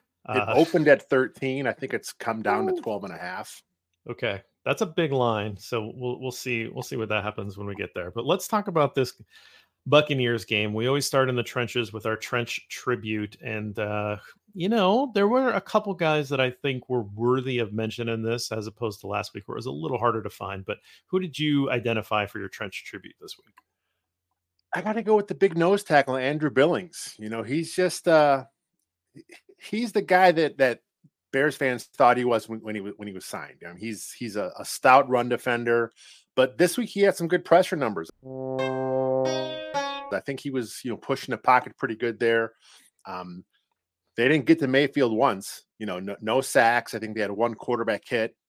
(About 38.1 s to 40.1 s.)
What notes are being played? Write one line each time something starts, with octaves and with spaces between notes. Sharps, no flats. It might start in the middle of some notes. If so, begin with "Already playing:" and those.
C3
C5
D#4
C#4